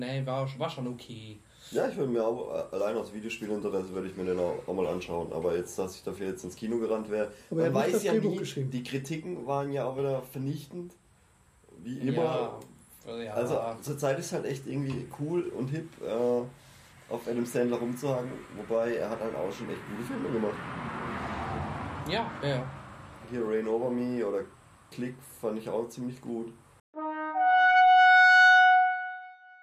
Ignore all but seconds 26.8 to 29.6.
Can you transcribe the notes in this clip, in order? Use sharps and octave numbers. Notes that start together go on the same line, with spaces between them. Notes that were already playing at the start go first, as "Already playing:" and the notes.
D#4
F#5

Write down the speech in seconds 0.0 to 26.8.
Nee, war, war schon okay. Ja, ich würde mir auch, äh, allein aus Videospielinteresse würde ich mir den auch, auch mal anschauen. Aber jetzt, dass ich dafür jetzt ins Kino gerannt wäre, Aber er man weiß ja nie, geschrieben. die Kritiken waren ja auch wieder vernichtend. Wie immer. Ja, ja. Also zurzeit ist halt echt irgendwie cool und hip, äh, auf Adam Sandler rumzuhaken. Wobei er hat halt auch schon echt gute Filme gemacht. ja, ja. Hier Rain Over Me oder Click fand ich auch ziemlich gut.